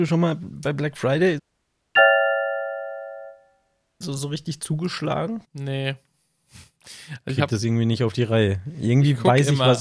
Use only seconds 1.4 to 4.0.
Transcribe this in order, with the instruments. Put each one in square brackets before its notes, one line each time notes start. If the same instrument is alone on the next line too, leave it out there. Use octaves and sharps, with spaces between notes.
[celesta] C#5 E5 G5 F6 A6 F7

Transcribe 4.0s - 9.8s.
so, so richtig zugeschlagen? Nee. Also ich Ich hab, das irgendwie nicht auf die Reihe. Irgendwie Ich weiß ich, immer, was